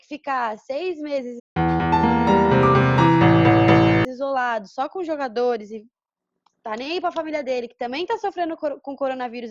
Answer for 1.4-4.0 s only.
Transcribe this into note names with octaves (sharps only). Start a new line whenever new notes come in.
E2
E2
A5
A#3
G3 A#5
C3
D6
C3
E3 A#5
A1
A1
A1